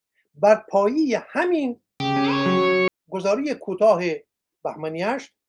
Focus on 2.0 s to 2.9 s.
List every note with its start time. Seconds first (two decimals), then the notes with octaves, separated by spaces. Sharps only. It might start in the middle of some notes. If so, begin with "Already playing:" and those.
Already playing: C#3 G4
2.16 C#4
2.31 C#5
2.46 F#3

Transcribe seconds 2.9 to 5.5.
گزاری کوتاه بهمنیش